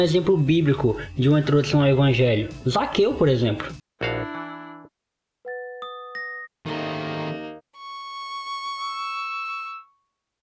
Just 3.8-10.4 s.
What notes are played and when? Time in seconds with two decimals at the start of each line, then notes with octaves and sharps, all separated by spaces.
4.01 A#1 D4 E4 F#4 F5
4.35 E3
5.45 B4 F#5 A6
5.82 D#6
6.15 A#6
6.66 D#2 D3 D#3 A3 A#3 C4 C#4 D#4
7.77 C#6
8.80 E6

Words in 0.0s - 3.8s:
exemplo bíblico de uma introdução ao evangelho. Zaqueu, por exemplo.